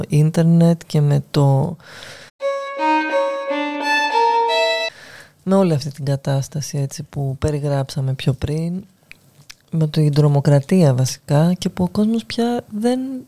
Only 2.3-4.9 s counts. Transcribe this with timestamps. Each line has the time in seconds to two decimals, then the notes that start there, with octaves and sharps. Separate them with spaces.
2.41 C#5
2.79 D#4
3.12 C#5
3.49 D4
3.82 A5
4.12 A#4
4.49 E5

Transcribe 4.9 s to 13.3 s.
με όλη αυτή την κατάσταση έτσι, που περιγράψαμε πιο πριν με την τρομοκρατία βασικά και που ο κόσμος πια δεν,